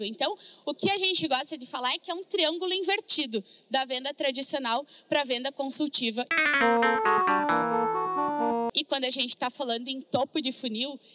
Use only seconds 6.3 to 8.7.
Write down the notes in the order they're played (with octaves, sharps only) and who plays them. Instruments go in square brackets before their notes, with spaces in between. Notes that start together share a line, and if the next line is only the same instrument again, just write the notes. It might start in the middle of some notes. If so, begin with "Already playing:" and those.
[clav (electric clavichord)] E4
D#4
D4
C#4
[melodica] A#3 [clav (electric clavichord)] C4
[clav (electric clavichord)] C4 [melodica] A4
[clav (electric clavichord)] G#3 [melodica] F#4
[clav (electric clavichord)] G3 [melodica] D4
[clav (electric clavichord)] E3 [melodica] A#3
[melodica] A4
F#4
D4
A#3